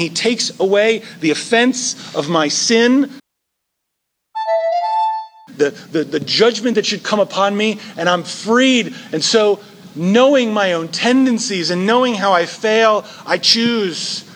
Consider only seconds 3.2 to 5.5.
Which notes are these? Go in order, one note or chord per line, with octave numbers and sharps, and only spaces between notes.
A5
E5
E5
F5
A5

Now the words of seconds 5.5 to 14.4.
the, the, the judgment that should come upon me, and I'm freed. And so, knowing my own tendencies and knowing how I fail, I choose